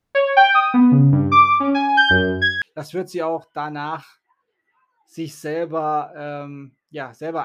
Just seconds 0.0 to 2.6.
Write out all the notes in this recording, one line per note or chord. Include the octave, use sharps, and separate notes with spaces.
C#5
G5
D#6
B3
C#3
G2
D6
C#4
G#5
G6
F#2
G#6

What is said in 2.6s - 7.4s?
Das wird sie auch danach sich selber, ähm, ja, selber